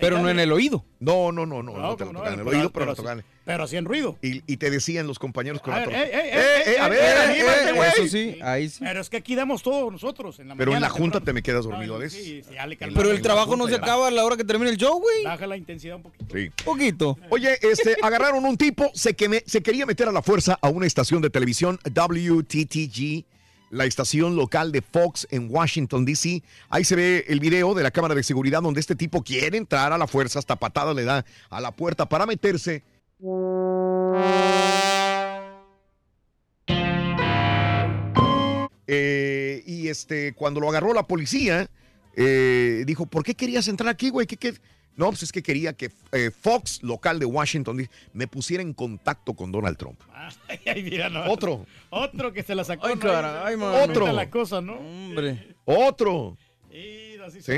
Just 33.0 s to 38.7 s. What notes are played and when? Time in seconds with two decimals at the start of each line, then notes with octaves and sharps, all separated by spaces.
33.22 F#3
34.11 G3
36.69 F#1 C#2 F3
37.19 E2 G#2 F4 B4
38.17 G#2 A#3 B3 C#4 C6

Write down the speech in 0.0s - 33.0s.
Pero no en el oído. No, no, no, no, No, no te la como no, en el pero- oído, pero, pero la tocaban. sí. Pero hacían ruido. Y, y te decían los compañeros con A la ver, torta. ey, ey, Eh, eh, ey, a ver. Eso sí, ahí sí. Pero es que aquí damos todo nosotros en la Pero en mañana, la junta te me quedas dormido a veces. sí, sí. Pero el trabajo no se acaba a la hora que termine el show, güey. Baja la intensidad un poquito. Sí. Poquito. Oye, este, agarraron un tipo, se, que me- se quería meter a la fuerza a una estación de televisión, WTTG, la estación local de Fox en Washington, D.C. Ahí se ve el video de la cámara de seguridad donde este tipo quiere entrar a la fuerza, hasta patada le da a la puerta para meterse.